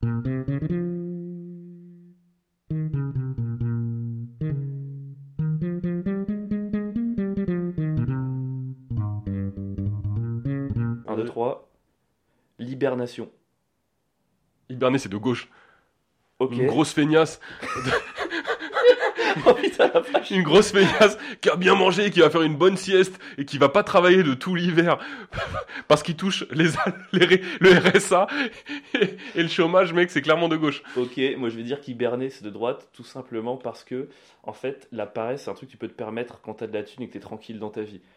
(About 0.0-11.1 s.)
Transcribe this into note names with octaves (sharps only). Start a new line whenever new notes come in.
A#2
C3
C#3
D#3
F3
D#3
C#3
C3
A#2
A#2
D#3
C#3
D#3
F3
F3
G3
G#3
G#3
G#3
A#3
G3
G3
F3
D#3
A#2
C3
A#2
G#2
G2
G2
G2
G#2
G#2
A#2
C#3
G#2
A#2